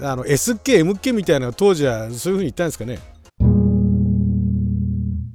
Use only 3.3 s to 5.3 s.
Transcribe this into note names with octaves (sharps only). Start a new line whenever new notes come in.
E2 A#2 G3 G#3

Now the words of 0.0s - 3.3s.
あの S っ気 M っ気みたいな当時はそういうふうに言ったんですかね。